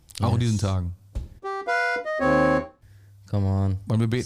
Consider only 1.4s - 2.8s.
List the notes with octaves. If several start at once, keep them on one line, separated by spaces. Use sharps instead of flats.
G4
B4 F5
D#5
D#2 C4 C#5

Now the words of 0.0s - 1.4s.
Auch in Yes. diesen Tagen.